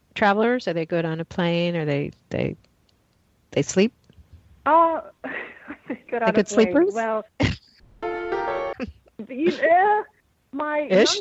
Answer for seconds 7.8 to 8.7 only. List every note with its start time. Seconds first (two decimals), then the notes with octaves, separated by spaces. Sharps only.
8.02 F4 A4
8.32 G4 A#4
8.48 A4 C#5